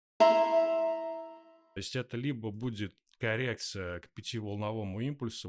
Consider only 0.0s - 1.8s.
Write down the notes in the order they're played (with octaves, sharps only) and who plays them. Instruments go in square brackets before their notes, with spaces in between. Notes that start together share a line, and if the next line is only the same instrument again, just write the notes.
[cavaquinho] E4 E5 A#5 C6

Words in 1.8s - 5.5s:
есть это либо будет коррекция к пятиволновому импульсу,